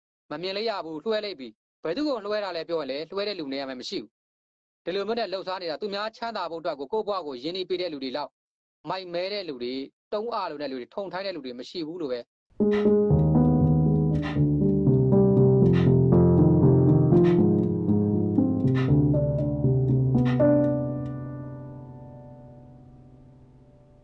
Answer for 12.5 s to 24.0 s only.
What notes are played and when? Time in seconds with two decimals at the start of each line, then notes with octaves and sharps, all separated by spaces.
12.60 G#3
12.85 G#3
13.10 D#2
13.35 B3
13.61 D#2
13.86 G#3
14.11 D4
14.36 D2
14.61 G3
14.86 C3
15.12 G3
15.37 C3
15.62 F2
15.86 C3
16.12 F2
16.38 D#3
16.63 C3
16.87 D#3
17.12 F3
17.38 G#2
17.63 G#2
17.88 G#2
18.13 F3
18.38 C4
18.64 C3
18.88 D2
19.14 D4
19.38 D4
19.64 C3
19.89 C3
20.14 B3
20.40 D4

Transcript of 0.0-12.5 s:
မမြင်လေးရဘူးလွှဲလိုက်ပြီးဘယ်သူကိုလွှဲတာလဲပြောရင်လေလွှဲတဲ့လူနေရာမှာမရှိဘူးဒီလိုမျိုးနဲ့လှုပ်ရှားနေတာသူများချမ်းသာဖို့အတွက်ကိုကိုယ့်ဘဝကိုယဉ်နေပေးတဲ့လူတွေလောက်မိုက်မဲတဲ့လူတွေတုံးအားလိုတဲ့လူတွေထုံထိုင်းတဲ့လူတွေမရှိဘူးလို့ပဲ